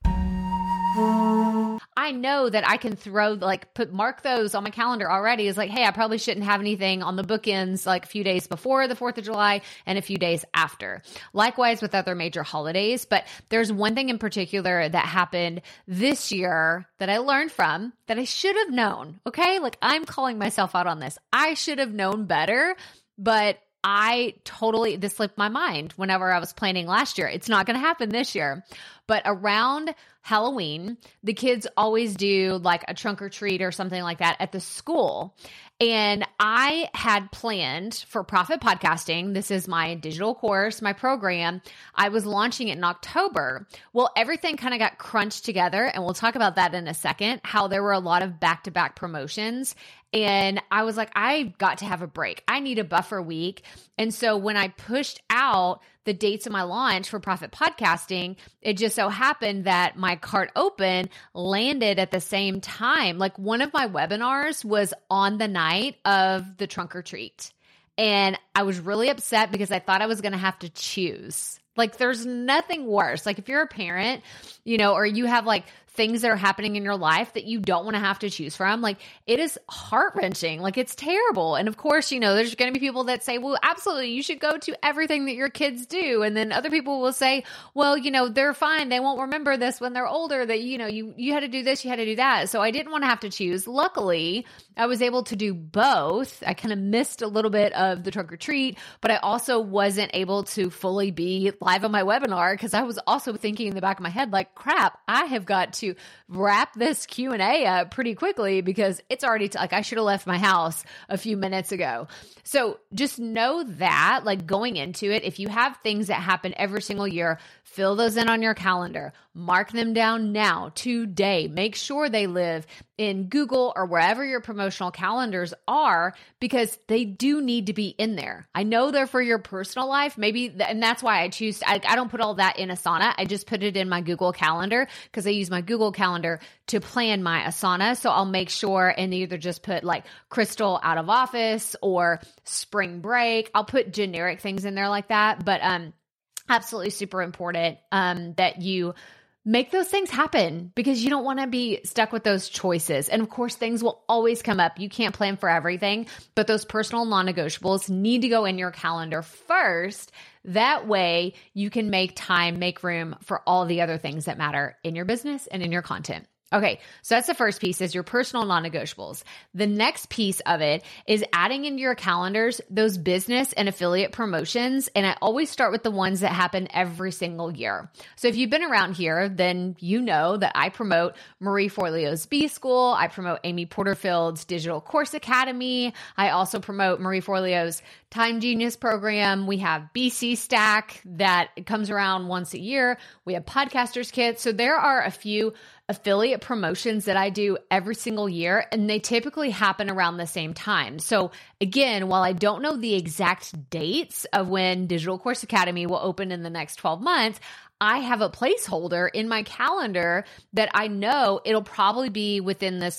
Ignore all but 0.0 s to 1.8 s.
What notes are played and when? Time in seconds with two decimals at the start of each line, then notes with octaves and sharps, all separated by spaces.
0.05 F#3 A#5
0.93 A3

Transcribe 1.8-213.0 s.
I know that I can throw like put mark those on my calendar already is like, hey, I probably shouldn't have anything on the bookends like a few days before the 4th of July and a few days after. Likewise with other major holidays. But there's one thing in particular that happened this year that I learned from that I should have known. Okay. Like I'm calling myself out on this. I should have known better, but I totally, this slipped my mind whenever I was planning last year. It's not going to happen this year. But around Halloween, the kids always do like a trunk or treat or something like that at the school. And I had planned for Proffitt Podcasting. This is my digital course, my program. I was launching it in October. Well, everything kind of got crunched together. And we'll talk about that in a second, how there were a lot of back to back promotions. And I was like, I got to have a break. I need a buffer week. And so when I pushed out the dates of my launch for Proffitt Podcasting, it just so happened that my cart open landed at the same time. Like one of my webinars was on the night of the trunk or treat. And I was really upset because I thought I was going to have to choose. Like there's nothing worse. Like if you're a parent, you know, or you have like things that are happening in your life that you don't want to have to choose from. Like it is heart wrenching. Like it's terrible. And of course, you know, there's going to be people that say, well, absolutely, you should go to everything that your kids do. And then other people will say, well, you know, they're fine. They won't remember this when they're older that, you know, you, you had to do this, you had to do that. So I didn't want to have to choose. Luckily, I was able to do both. I kind of missed a little bit of the trunk or treat, but I also wasn't able to fully be live on my webinar because I was also thinking in the back of my head, like, crap, I have got to wrap this Q&A up pretty quickly because it's already t- like I should have left my house a few minutes ago. So just know that like going into it, if you have things that happen every single year, fill those in on your calendar, mark them down now, today. Make sure they live in Google or wherever your promotional calendars are because they do need to be in there. I know they're for your personal life, maybe, and that's why I choose, I, I don't put all that in Asana. I just put it in my Google Calendar because I use my Google Calendar to plan my Asana. So I'll make sure and either just put like Krystal out of office or spring break. I'll put generic things in there like that, but, um, absolutely super important, um, that you, make those things happen because you don't want to be stuck with those choices. And of course, things will always come up. You can't plan for everything, but those personal non negotiables need to go in your calendar first. That way you can make time, make room for all the other things that matter in your business and in your content. Okay, so that's the first piece is your personal non-negotiables. The next piece of it is adding into your calendars those business and affiliate promotions. And I always start with the ones that happen every single year. So if you've been around here, then you know that I promote Marie Forleo's B School. I promote Amy Porterfield's Digital Course Academy. I also promote Marie Forleo's Time Genius program. We have BC Stack that comes around once a year. We have podcasters kits. So there are a few affiliate promotions that I do every single year, and they typically happen around the same time. So, again, while I don't know the exact dates of when Digital Course Academy will open in the next 12 months, I have a placeholder in my calendar that I know it'll probably be within this